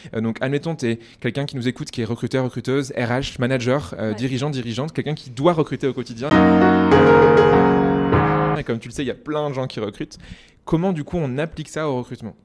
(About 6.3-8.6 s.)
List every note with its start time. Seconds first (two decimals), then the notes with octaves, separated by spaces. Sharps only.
6.31 F#2 F#3 A#3 D#4
6.61 F#4
6.92 F#1 F#2 D#3 A#3 G#4
7.06 A#4
7.22 G#4
7.37 G#4
7.52 C#2 C#3 F#3 A#3
8.12 G#1 G#2 G#3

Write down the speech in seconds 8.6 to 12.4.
Et comme tu le sais, il y a plein de gens qui recrutent. Comment du coup on applique ça au recrutement?